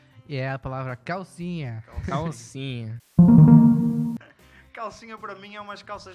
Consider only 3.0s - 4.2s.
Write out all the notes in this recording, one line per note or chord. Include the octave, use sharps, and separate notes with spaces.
F3
A#3
D#3
A#3